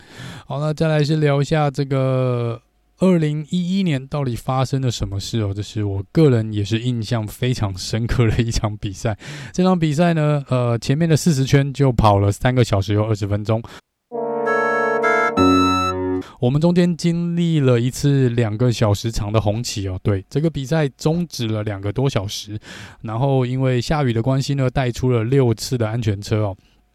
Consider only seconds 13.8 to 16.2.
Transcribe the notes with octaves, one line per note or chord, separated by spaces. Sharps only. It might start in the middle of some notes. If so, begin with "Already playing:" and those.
D3 A3 A#3
A4 C#5
E4 A4 F5
F#2 E6